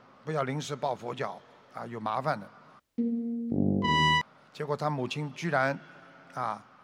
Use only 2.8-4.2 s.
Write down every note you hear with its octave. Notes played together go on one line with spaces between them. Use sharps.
A#3
G1
D#2 B5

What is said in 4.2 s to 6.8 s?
结果他母亲居然啊，